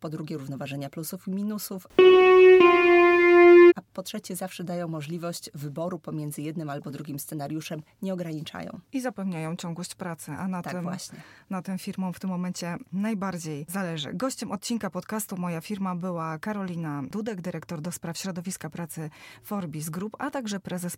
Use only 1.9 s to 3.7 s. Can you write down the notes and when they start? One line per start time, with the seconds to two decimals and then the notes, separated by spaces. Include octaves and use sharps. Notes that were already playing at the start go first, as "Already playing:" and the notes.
1.99 F#4
2.60 F4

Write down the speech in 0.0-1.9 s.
po drugie równoważenia plusów i minusów,